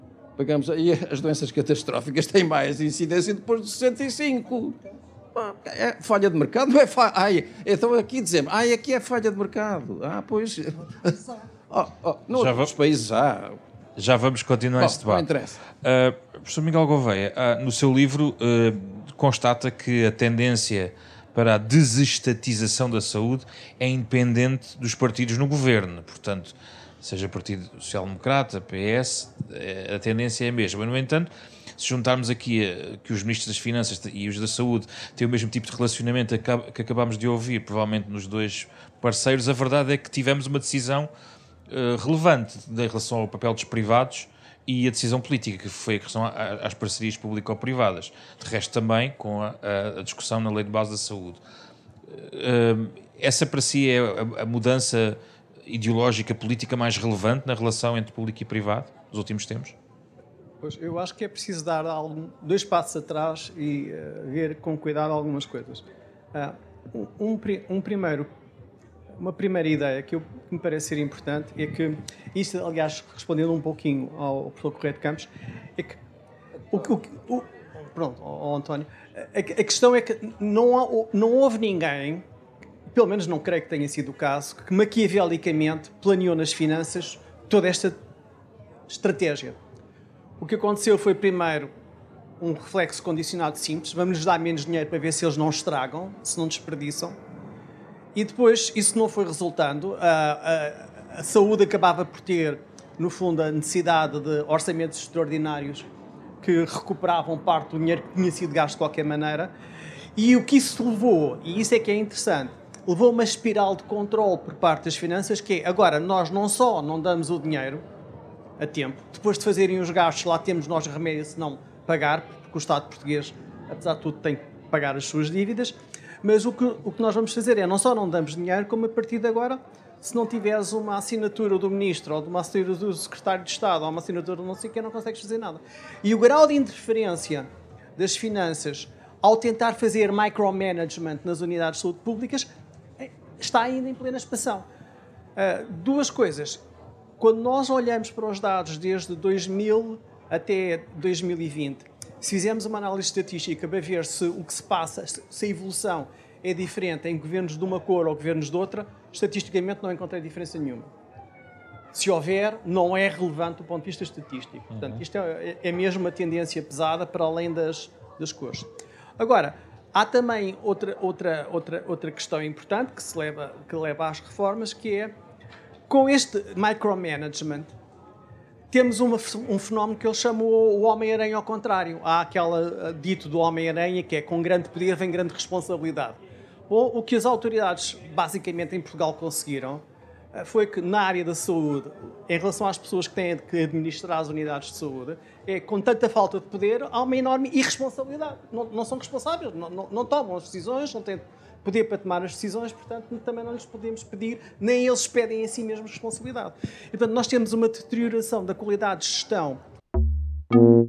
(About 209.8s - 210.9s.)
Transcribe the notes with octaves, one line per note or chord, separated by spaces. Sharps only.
D2
A#2 B3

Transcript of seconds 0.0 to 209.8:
Pagamos aí as doenças catastróficas têm mais incidência depois dos 65. É falha de mercado? Não é falha. Ai, então aqui dizemos, ai, aqui é falha de mercado. Ah, pois. Oh, oh, noutros outros países há. Já vamos continuar Bom, este debate. Não interessa. Uh, professor Miguel Gouveia, uh, no seu livro uh, constata que a tendência para a desestatização da saúde é independente dos partidos no governo. Portanto, seja Partido Social Democrata, PS, eh, a tendência é a mesma. No entanto, se juntarmos aqui eh, que os ministros das Finanças e os da Saúde têm o mesmo tipo de relacionamento que acabamos de ouvir, provavelmente nos dois parceiros, a verdade é que tivemos uma decisão eh, relevante em relação ao papel dos privados e a decisão política, que foi a questão às parcerias público-privadas. De resto, também com a, a, discussão na Lei de Base da Saúde. Uh, essa para si é a, mudança ideológica, política mais relevante na relação entre público e privado nos últimos tempos? Pois, eu acho que é preciso dar algum, dois passos atrás e uh, ver com cuidado algumas coisas. Uh, um, um, primeiro uma primeira ideia que, eu, que me parece ser importante é que, isto aliás respondendo um pouquinho ao professor Correio de Campos, é que o, o, o pronto, ao António, a, a, questão é que não, há, não houve ninguém, pelo menos não creio que tenha sido o caso, que maquiavelicamente planeou nas finanças toda esta estratégia. O que aconteceu foi, primeiro, um reflexo condicionado simples. Vamos-lhes dar menos dinheiro para ver se eles não estragam, se não desperdiçam. E depois, isso não foi resultando. A, a, a saúde acabava por ter, no fundo, a necessidade de orçamentos extraordinários que recuperavam parte do dinheiro que tinha sido gasto de qualquer maneira. E o que isso levou, e isso é que é interessante, levou uma espiral de controle por parte das finanças que é, agora nós não só não damos o dinheiro a tempo, depois de fazerem os gastos lá temos nós remédio se não pagar, porque o Estado português, apesar de tudo, tem que pagar as suas dívidas, mas o que, o que nós vamos fazer é não só não damos dinheiro, como a partir de agora, se não tiveres uma assinatura do Ministro, ou de uma assinatura do Secretário de Estado, ou uma assinatura não sei quem, não consegues fazer nada. E o grau de interferência das finanças ao tentar fazer micromanagement nas unidades de saúde públicas está ainda em plena expansão. Uh, duas coisas. Quando nós olhamos para os dados desde 2000 até 2020, se fizermos uma análise estatística para ver se o que se passa, se a evolução é diferente em governos de uma cor ou governos de outra, estatisticamente não encontrei diferença nenhuma. Se houver, não é relevante do ponto de vista estatístico. Portanto, isto é, é mesmo uma tendência pesada para além das, das cores. Agora, Há também outra, outra, outra, outra questão importante que, se leva, que leva às reformas, que é, com este micromanagement, temos uma, um fenómeno que ele chamou o Homem-Aranha ao contrário. Há aquele dito do Homem-Aranha que é com grande poder vem grande responsabilidade. Bom, o que as autoridades, basicamente, em Portugal conseguiram eh, foi que na área da saúde, em relação às pessoas que têm que administrar as unidades de saúde, é com tanta falta de poder, há uma enorme irresponsabilidade. Não, não são responsáveis, não, não, não, tomam as decisões, não têm poder para tomar as decisões, portanto, também não lhes podemos pedir, nem eles pedem em si mesmos responsabilidade. E, portanto, nós temos uma deterioração da qualidade de gestão